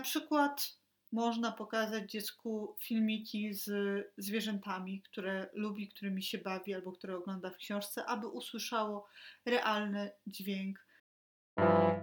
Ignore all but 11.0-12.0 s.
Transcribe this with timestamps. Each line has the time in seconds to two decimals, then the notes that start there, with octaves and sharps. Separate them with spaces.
11.58 G2 E3 F3